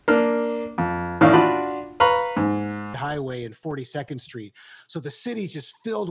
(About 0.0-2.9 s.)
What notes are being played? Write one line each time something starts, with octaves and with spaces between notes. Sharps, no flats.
A#3 D4 F6
F2
A1 A2 D#3 D4 F5
D4 F4 F#4 D5 B5
B4 F5 A#5 B5 C#6
G#2